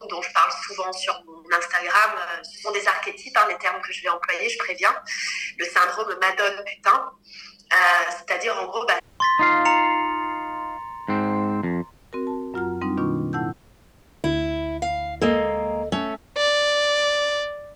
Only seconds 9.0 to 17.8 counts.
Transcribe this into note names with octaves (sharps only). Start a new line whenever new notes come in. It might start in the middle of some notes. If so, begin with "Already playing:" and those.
C6 A6 B6
D#4 F4 F5
A#5 C#7 F7
G#2 C4
F2
C4 F#4 A#4
A5
F#2 F#3 F4 F#5 A#5 F6
G3 C4 D4 D#4
B2 D#3 A#3 D4 F4 C#6
A2 E4 F#5 A5 E6 G6
D2 E4
F5
G#3 A#3 A4 D#5
A3 C#4
D5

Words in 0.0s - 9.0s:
dont je parle souvent sur mon Instagram, euh, ce sont des archétypes, hein, les termes que je vais employer, je préviens. Le syndrome Madone putain. Euh, c'est-à-dire en gros, bah,